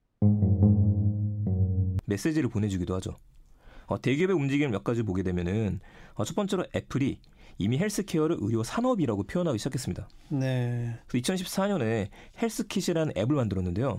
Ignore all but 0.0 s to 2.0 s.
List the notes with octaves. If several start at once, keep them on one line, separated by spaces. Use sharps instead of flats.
G#2
F#2
G#2
F#2